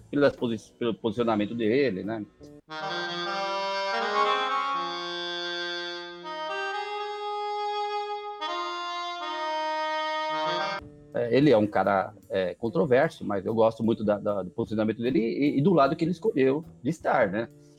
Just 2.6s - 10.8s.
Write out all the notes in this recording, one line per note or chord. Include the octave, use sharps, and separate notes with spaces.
D#3
G3
F3
F3
G3
A#3
G#3
C#4
C4
C#4
F3
D#4
G4
G#4
G#4
D#4
F4
D#4
D#3
F3
G3